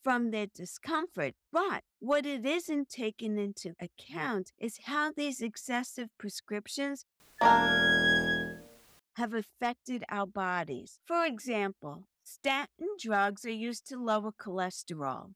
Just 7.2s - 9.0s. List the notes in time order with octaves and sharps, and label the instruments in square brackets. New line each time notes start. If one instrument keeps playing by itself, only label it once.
[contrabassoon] E1 [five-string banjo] A#3 D4 A#4 [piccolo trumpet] G#6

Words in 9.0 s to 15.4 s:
have affected our bodies. For example, Statin drugs are used to lower cholesterol.